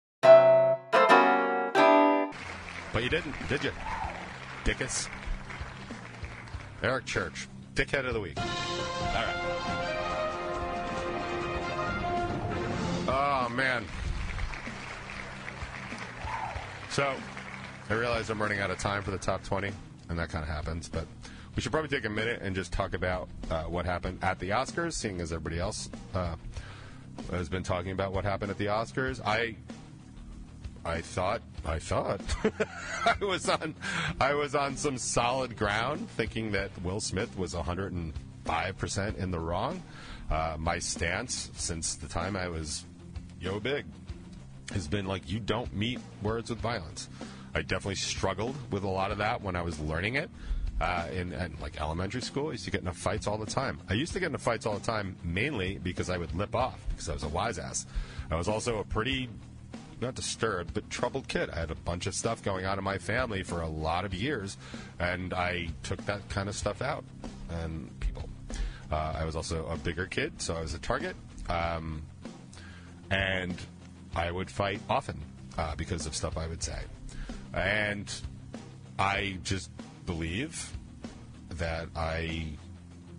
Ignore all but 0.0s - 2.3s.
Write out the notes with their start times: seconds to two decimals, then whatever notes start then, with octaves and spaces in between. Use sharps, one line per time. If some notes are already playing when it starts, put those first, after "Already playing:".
0.23 C3 F#3 E5 G5
0.93 G3 A3 A#3 A4 C5
1.09 G3 A#3 B3 C#4 F#4
1.75 B3 D4 E4 G4